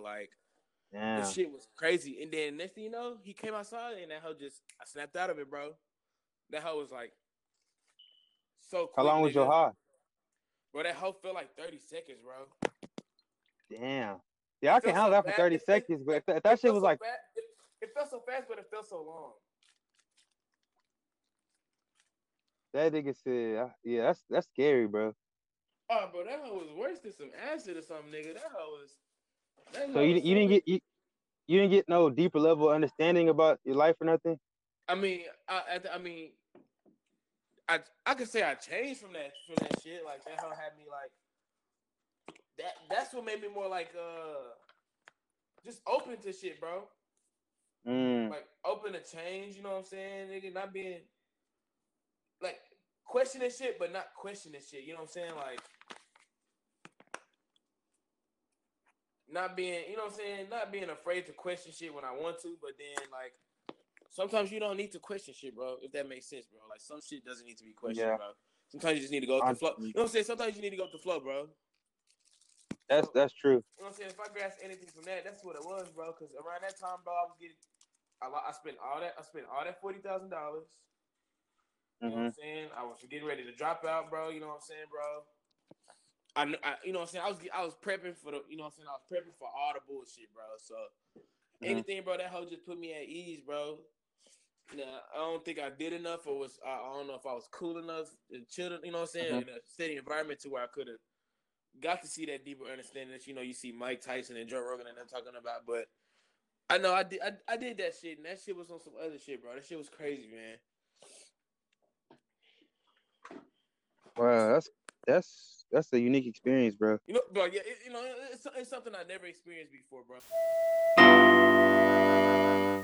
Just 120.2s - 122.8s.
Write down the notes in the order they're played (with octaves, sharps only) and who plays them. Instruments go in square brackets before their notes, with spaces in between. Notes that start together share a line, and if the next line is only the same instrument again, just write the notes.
[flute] E5
[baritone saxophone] G2 [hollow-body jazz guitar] B3 E4 F4 [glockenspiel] D#6 A#6 G7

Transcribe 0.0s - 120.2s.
Like. Damn. This shit was crazy. And then next thing you know, he came outside and that hoe just I snapped out of it, bro. That hoe was like so quick. How long was nigga. your high? Bro, that hoe felt like 30 seconds, bro. Damn. Yeah, I can handle so that for 30 It- seconds, but if, that- if that shit was so like, fast. It, it felt so fast, but it felt so long. that nigga said, yeah, that's that's scary, bro. Oh, bro, that hoe was worse than some acid or something, nigga. That hoe was. That So you was you didn't get you, you didn't get no deeper level understanding about your life or nothing. I mean, I, I, I mean, I, I could say I changed from that, from that shit. Like that hoe had me like. That, that's what made me more like, uh, just open to shit, bro. Mm, like open to change, you know what I'm saying? Nigga, not being like questioning shit, but not questioning shit. You know what I'm saying? Like not being, you know what I'm saying? Not being afraid to question shit when I want to, but then like sometimes you don't need to question shit, bro. If that makes sense, bro. Like some shit doesn't need to be questioned, Yeah. bro. Sometimes you just need to go with the flow. You know what I'm saying? Sometimes you need to go with the flow, bro. that's that's true. You know what I'm saying? If I grasp anything from that, that's what it was, bro. Because around that time, bro, I was getting, I, I spent all that, I spent all that forty thousand dollars. You know what hmm I'm saying? I was getting ready to drop out, bro. You know what I'm saying, bro? I, I you know what I'm saying? I was I was prepping for the, you know what I'm saying? I was prepping for all the bullshit, bro. So anything, bro, that hoe just put me at ease, bro. Nah, I don't think I did enough, or was I, I don't know if I was cool enough and chill, you know what I'm saying, mm-hmm. in a steady environment to where I could have got to see that deeper understanding that you know you see Mike Tyson and Joe Rogan and them talking about. But I know I did I, I did that shit, and that shit was on some other shit, bro. That shit was crazy, man. Wow, that's that's that's a unique experience, bro. You know, bro, yeah, it, you know, it's, it's something I never experienced before, bro.